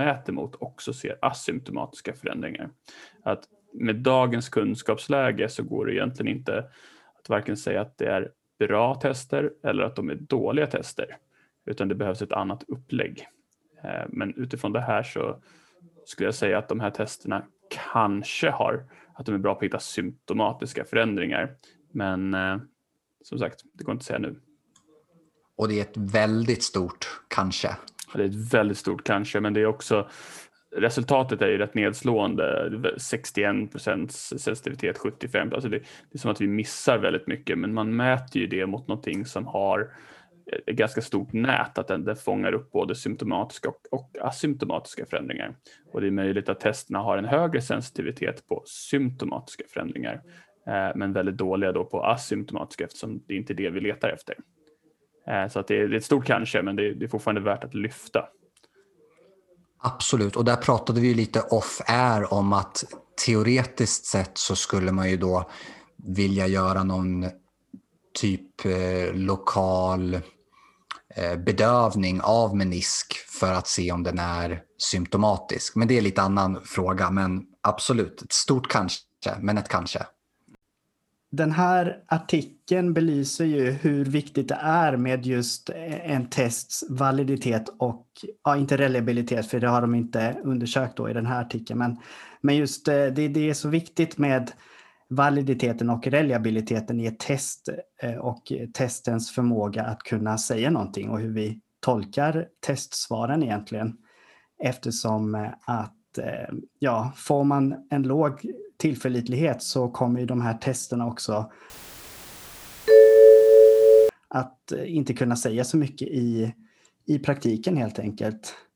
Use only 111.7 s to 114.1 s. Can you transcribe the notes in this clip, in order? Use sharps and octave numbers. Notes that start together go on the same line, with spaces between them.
A4 C#5